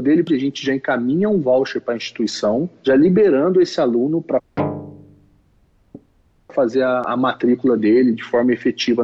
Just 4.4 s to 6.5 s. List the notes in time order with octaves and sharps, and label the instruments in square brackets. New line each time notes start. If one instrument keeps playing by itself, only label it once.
[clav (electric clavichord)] G2 D3 D#3 F3 G3 G#3